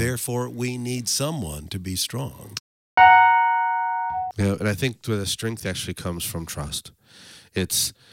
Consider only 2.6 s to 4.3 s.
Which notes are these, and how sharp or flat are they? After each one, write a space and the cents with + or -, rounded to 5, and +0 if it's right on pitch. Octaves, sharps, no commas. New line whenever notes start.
F#5 +0 A#5 +0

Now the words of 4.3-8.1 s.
Yeah, and I think where the strength actually comes from trust. It's